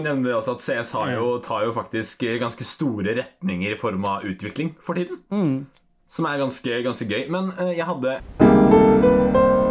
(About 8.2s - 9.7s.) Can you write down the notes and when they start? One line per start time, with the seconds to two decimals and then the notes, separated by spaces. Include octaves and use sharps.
8.39 C#2 C3 D#3 G3 A#3 G#4
8.71 A4
9.02 B4
9.34 C5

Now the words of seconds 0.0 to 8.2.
nevne det også at CS har jo, tar jo faktisk ganske store retninger i form av utvikling for tiden. Som er ganske, ganske gøy. Men uh, jeg hadde